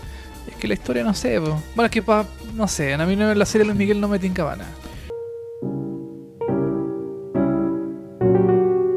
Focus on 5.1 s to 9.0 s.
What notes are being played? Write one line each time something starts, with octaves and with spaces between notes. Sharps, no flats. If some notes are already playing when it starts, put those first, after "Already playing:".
Already playing: A#4
C#3 G3 C#4 E4
A#4
C#3 G3 C#4 E4 G4
C#3 G3 C#4 E4
A#2 F#3 A#3 C#4 F#4
G4
F#4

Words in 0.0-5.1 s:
Es que la historia no sé, po. bueno, es que pa, no sé, a mí no- la serie de Luis Miguel no me tincaba nada.